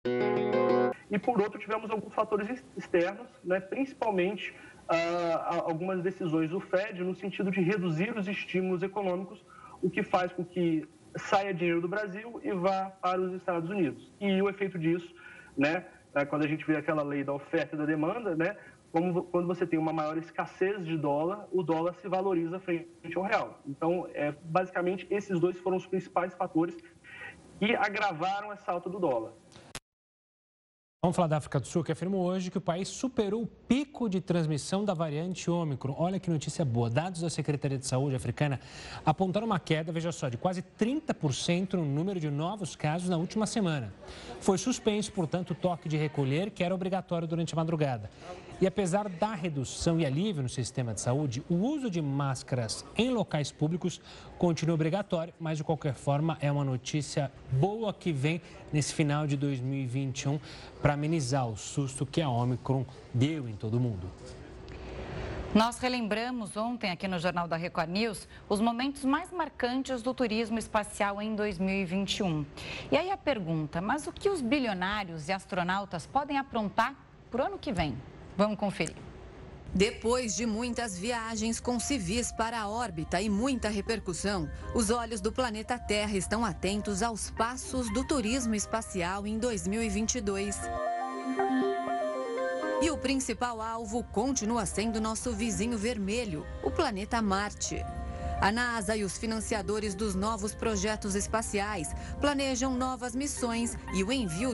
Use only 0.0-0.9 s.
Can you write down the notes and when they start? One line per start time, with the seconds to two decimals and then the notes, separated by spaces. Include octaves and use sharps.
0.05 B2
0.20 G#3
0.36 G#3
0.53 B2 C5
0.69 B2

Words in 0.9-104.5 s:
e por outro tivemos alguns fatores externos, né, principalmente ah, algumas decisões do Fed no sentido de reduzir os estímulos econômicos, o que faz com que saia dinheiro do Brasil e vá para os Estados Unidos. E o efeito disso, né, é quando a gente vê aquela lei da oferta e da demanda, né, como, quando você tem uma maior escassez de dólar, o dólar se valoriza frente ao real. Então, é, basicamente, esses dois foram os principais fatores que agravaram essa alta do dólar. Vamos falar da África do Sul, que afirmou hoje que o país superou o pico de transmissão da variante Ômicron. Olha que notícia boa. Dados da Secretaria de Saúde africana apontaram uma queda, veja só, de quase 30% no número de novos casos na última semana. Foi suspenso, portanto, o toque de recolher, que era obrigatório durante a madrugada. E apesar da redução e alívio no sistema de saúde, o uso de máscaras em locais públicos continua obrigatório, mas de qualquer forma é uma notícia boa que vem nesse final de 2021 para amenizar o susto que a Omicron deu em todo o mundo. Nós relembramos ontem aqui no Jornal da Record News os momentos mais marcantes do turismo espacial em 2021. E aí a pergunta, mas o que os bilionários e astronautas podem aprontar para o ano que vem? Vamos conferir. Depois de muitas viagens com civis para a órbita e muita repercussão, os olhos do planeta Terra estão atentos aos passos do turismo espacial em 2022. E o principal alvo continua sendo nosso vizinho vermelho, o planeta Marte. A NASA e os financiadores dos novos projetos espaciais planejam novas missões e o envio